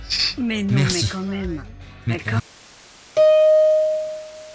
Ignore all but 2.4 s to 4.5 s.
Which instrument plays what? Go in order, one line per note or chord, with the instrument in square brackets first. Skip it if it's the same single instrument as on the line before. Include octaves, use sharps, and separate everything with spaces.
[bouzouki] D#5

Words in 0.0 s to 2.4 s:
Mais non, Merci. mais quand même. Mais quand ah.